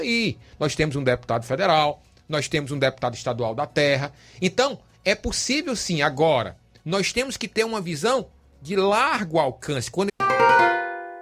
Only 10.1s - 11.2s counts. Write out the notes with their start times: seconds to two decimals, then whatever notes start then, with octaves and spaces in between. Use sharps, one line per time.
10.20 G4
10.30 C5
10.39 A#4
10.49 B4
10.59 F4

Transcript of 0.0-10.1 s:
aí. Nós temos um deputado federal, nós temos um deputado estadual da terra. Então, é possível sim. Agora, nós temos que ter uma visão de largo alcance. Quando